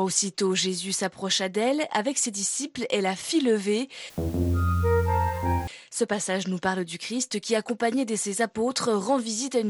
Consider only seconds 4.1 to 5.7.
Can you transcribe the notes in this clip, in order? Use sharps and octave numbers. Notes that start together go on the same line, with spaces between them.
E2
F2
D#6 F6
A#4
C5 A5 A#5
F2 G5 G#5 A#5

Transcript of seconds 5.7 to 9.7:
Ce passage nous parle du Christ qui, accompagné de ses apôtres, rend visite à une